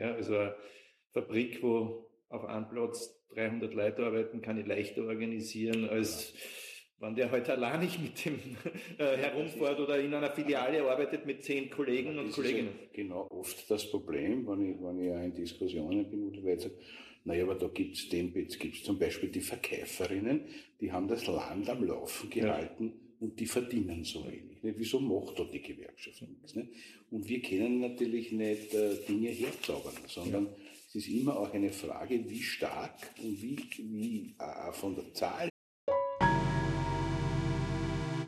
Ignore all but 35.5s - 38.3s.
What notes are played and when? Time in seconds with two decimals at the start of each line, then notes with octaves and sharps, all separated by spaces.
35.88 C#5 B5
36.21 F#1 C3 D#3 F#3 E4 A#5 G#6